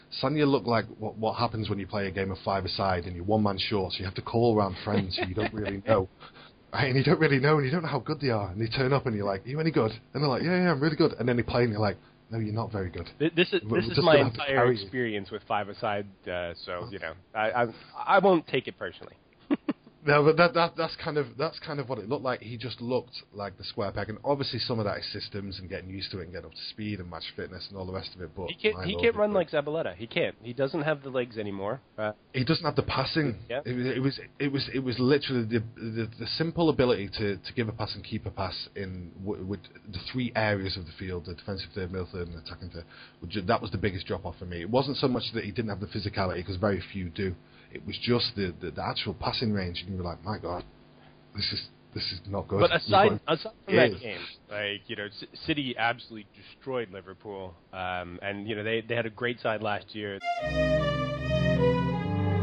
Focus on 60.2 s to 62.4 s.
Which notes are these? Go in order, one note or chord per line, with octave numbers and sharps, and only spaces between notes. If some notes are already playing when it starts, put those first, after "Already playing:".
Already playing: F5
C2 C3 D#3 D#5
D5
D2 C3 F3 D#5
B4
G2 D3 F3 G#4